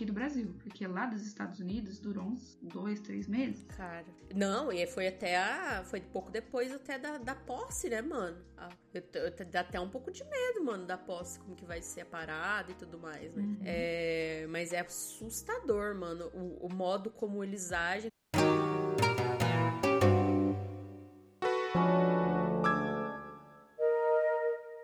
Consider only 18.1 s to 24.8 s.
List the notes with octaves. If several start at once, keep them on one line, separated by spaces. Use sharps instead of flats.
D#3 F#3 G4
A#2 A#4
B2
A#2 E3
C#4 G4
G2 C4 F#4
F#4 A4 B4
F3 G#3 C#4 D4
D2
D6 E6 G#6
A#4 D#5